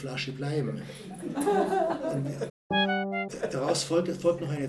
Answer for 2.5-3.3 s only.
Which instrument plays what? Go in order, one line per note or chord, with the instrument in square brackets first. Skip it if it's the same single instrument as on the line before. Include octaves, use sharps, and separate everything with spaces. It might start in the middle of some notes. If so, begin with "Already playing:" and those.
[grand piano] G3 [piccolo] G#5
[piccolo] F#5
F5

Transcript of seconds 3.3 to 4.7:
daraus folgt, folgt noch eine